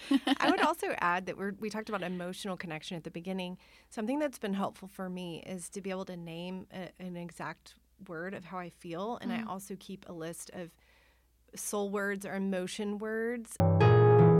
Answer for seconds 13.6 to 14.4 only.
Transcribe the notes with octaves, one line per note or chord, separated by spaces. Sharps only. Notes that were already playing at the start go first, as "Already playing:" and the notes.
Already playing: G2 E3 G4 C#5
A#2 G#4
E3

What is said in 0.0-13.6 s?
I would also add that we're, we talked about emotional connection at the beginning. Something that's been helpful for me is to be able to name a, an exact word of how I feel. And I mm. also keep a list of soul words or emotion words.